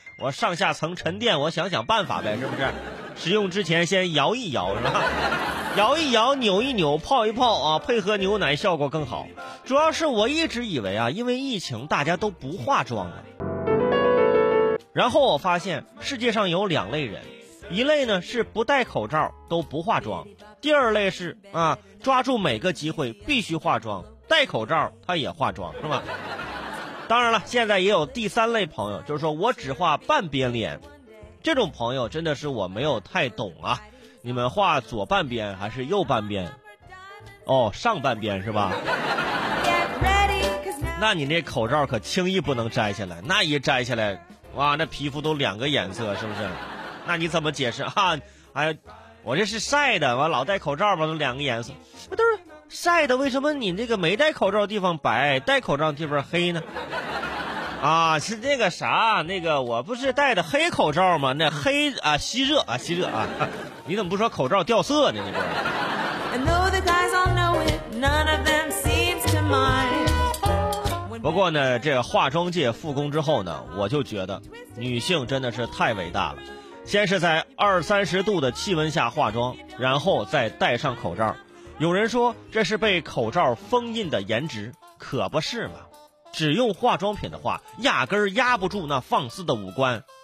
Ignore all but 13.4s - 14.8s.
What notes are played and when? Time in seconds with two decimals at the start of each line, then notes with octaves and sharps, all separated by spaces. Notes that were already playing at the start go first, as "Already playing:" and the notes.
Already playing: F#1 F#2 E3 G3
13.67 E2 C#3 G3 A4
13.80 B4
13.92 C#5
14.04 B4
14.17 A4
14.34 A4
14.51 A4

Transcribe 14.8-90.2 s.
然后我发现世界上有两类人，一类呢是不戴口罩都不化妆，第二类是啊抓住每个机会必须化妆，戴口罩他也化妆，是吧？当然了，现在也有第三类朋友，就是说我只画半边脸，这种朋友真的是我没有太懂啊。你们画左半边还是右半边？哦，上半边是吧？那你那口罩可轻易不能摘下来，那一摘下来，哇，那皮肤都两个颜色，是不是？那你怎么解释啊？哎，我这是晒的，完老戴口罩嘛，都两个颜色，不都是晒的？为什么你这个没戴口罩的地方白，戴口罩地方黑呢？啊，是那个啥，那个我不是戴的黑口罩吗？那黑啊吸热啊吸热啊，你怎么不说口罩掉色呢？你这。不过呢，这化妆界复工之后呢，我就觉得女性真的是太伟大了。先是在二三十度的气温下化妆，然后再戴上口罩。有人说这是被口罩封印的颜值，可不是嘛？只用化妆品的话，压根儿压不住那放肆的五官，